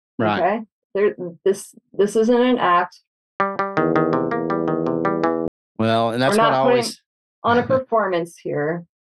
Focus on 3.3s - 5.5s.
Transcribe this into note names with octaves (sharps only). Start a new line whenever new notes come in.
G3
G3
E2 D#3
D#3
C3
E2 A#3
G3
D#3
C3
G3
E3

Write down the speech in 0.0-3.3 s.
Right. Okay. There, this, this isn't an act.